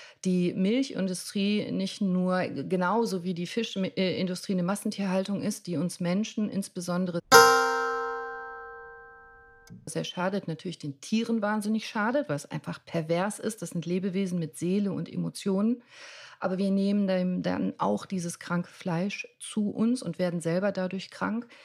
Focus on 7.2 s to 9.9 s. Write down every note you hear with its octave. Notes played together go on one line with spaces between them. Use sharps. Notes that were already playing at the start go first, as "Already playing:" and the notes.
C4 A#4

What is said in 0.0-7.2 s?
die Milchindustrie nicht nur genauso wie die Fischindustrie eine Massentierhaltung ist, die uns Menschen insbesondere